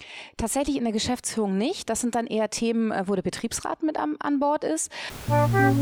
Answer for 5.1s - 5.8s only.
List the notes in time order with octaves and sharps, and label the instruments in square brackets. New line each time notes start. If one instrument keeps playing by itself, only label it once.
[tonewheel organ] A#2 [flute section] D4
[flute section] G4
[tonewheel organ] C#4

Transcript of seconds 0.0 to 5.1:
Tatsächlich in der Geschäftsführung nicht. Das sind dann eher Themen, äh, wo der Betriebsrat mit an, an Bord ist